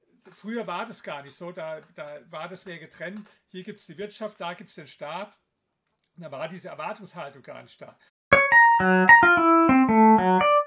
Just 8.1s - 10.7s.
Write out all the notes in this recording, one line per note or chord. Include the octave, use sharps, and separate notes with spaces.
C#5
A#5
F#3
A#5
F4
E4
C4
A3
F#3
D5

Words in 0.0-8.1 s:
früher war das gar nicht so, da, da war das mehr getrennt. Hier gibt es die Wirtschaft, da gibt es den Staat. Da war diese Erwartungshaltung gar nicht da.